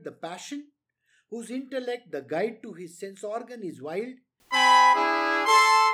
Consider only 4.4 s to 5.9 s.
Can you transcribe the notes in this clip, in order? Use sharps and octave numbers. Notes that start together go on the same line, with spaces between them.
C4 G#5 B5
D4 E4 G#4
A4 C6